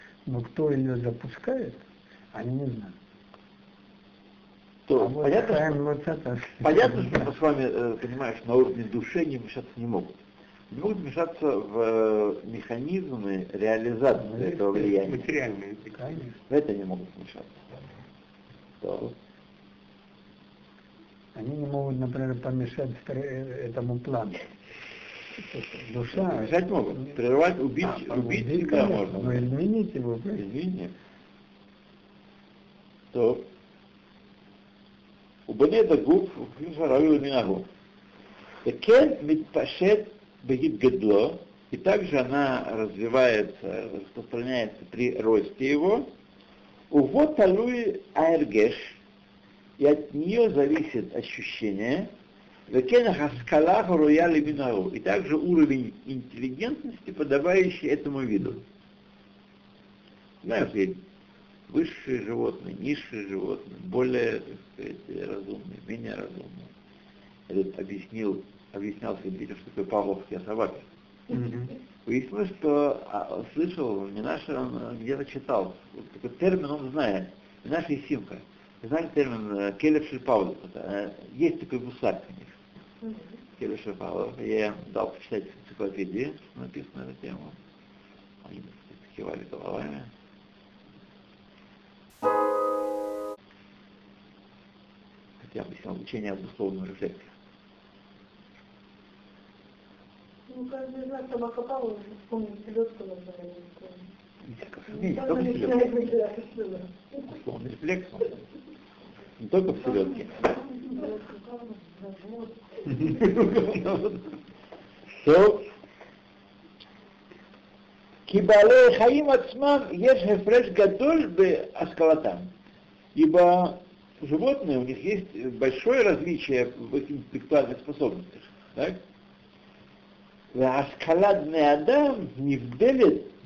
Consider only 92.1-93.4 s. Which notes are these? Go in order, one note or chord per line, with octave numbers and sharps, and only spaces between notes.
D#4 G#4 B4 C5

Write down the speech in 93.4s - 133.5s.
Хотя объяснял учение об условном рефлексе. Ну, каждый из нас собака Павлова вспомнит селедку на Не всякое сомнение, только в селедке. Условный рефлекс. он. Не не только в селедке. Все. Кибале хаим ацмам еш хефреш гадоль бы аскалатам. Ибо животные, у них есть большое различие в интеллектуальных способностях. Так? Аскалат не адам не вделит,